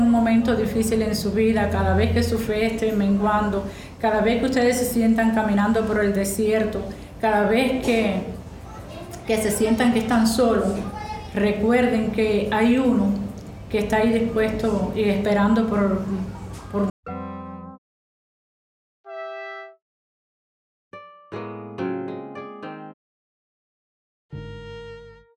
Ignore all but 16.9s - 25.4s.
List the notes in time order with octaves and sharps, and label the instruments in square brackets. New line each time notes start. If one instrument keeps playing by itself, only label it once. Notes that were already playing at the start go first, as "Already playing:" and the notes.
[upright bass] F2 F3 [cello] G3 [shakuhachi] C4 [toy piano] B4 F#5
[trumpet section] G4 E5
[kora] D5
A2 G#3 A#3 B3
C#3 F#3 C4 F4
G#3
G#4 D5
D#3 C4
[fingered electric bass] G1 G#2 D3 [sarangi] A#4